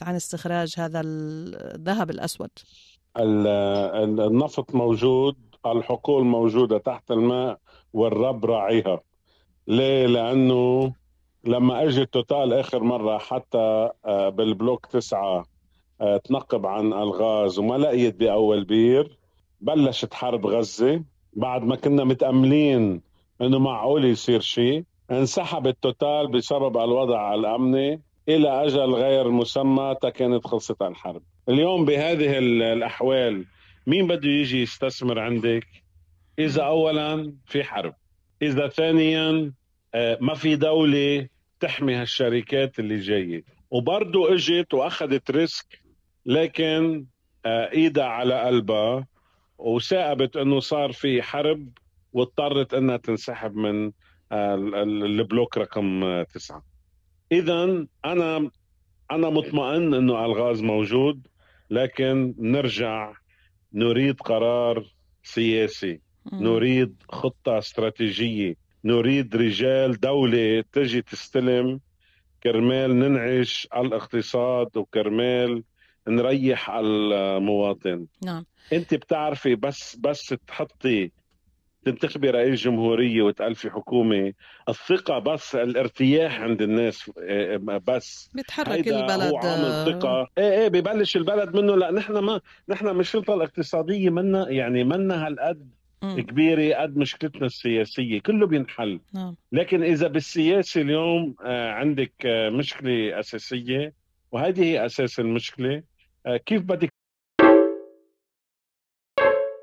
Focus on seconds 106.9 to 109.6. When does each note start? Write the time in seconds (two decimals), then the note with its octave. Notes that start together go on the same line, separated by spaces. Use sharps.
107.39 E4 F4 G4 A4 C5 C#5
109.18 A4 C5 C#5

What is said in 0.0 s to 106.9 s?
عن استخراج هذا الذهب الأسود؟ النفط موجود الحقول موجودة تحت الماء. والرب راعيها. ليه؟ لأنه لما أجي توتال آخر مرة حتى آه، بال block تسعة آه، تنقب عن الغاز وما لقيت بأول بير بلشت حرب غزة. بعد ما كنا متأملين إنه معقول يصير شيء انسحبت توتال بسبب الوضع الأمني إلى أجل غير مسمى كانت خلصت الحرب. اليوم بهذه الأحوال مين بده يجي يستثمر عندك؟ إذا اولا في حرب إذا ثانيا آه، ما في دولة تحمي هالشركات اللي جاية وبرضه إجت وأخذت ريسك لكن آه، إيدها على قلبها وساءبت إنه صار في حرب واضطرت إنها تنسحب من آه، البلوك رقم تسعة. اذا أنا أنا مطمئن إنه الغاز موجود لكن نرجع نريد قرار سياسي نريد خطة استراتيجية. نريد رجال دولة تجي تستلم. كرمال ننعش الاقتصاد وكرمال نريح المواطن. نعم. انت بتعرفي بس بس تحطي تنتخبي رئيس جمهورية وتألفي حكومة. الثقة بس الارتياح عند الناس آه، بس. بيتحرك البلد هو عامل ثقة. إيه إيه ببلش البلد منه. لا نحن ما نحن مشكلتنا الاقتصادية منا يعني منا هالقد كبيرة قد مشكلتنا السياسية كله بينحل. نعم. لكن إذا بالسياسة اليوم آه، عندك آه، مشكلة أساسية وهذه هي أساس المشكلة كيف بدك